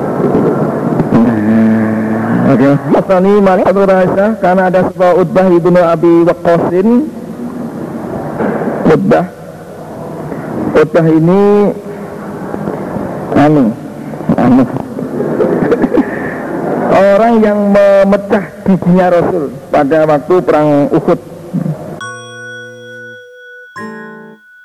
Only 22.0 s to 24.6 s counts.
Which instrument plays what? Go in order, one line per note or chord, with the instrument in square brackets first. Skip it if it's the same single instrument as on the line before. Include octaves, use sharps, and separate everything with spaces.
[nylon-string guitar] A#2 [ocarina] B4 [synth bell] C#6 [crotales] F#6
[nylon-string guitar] E3 G3 A3 [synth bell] C6 G#6 A#6